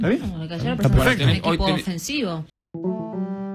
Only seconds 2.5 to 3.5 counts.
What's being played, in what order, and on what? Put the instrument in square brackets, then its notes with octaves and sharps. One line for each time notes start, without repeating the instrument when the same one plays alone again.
[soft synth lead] E3
[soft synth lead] F#3 [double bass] A3
[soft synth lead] E3
[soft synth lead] F#3 [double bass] G3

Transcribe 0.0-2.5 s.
¿está bien? Está perfecto. un hoy equipo tenés- ofensivo.